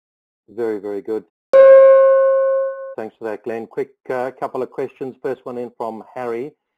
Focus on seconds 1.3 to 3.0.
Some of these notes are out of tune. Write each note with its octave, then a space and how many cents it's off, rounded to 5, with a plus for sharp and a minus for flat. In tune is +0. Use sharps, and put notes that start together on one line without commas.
C5 +45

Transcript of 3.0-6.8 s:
Thanks for that, Glenn. Quick uh, couple of questions. First one in from Harry.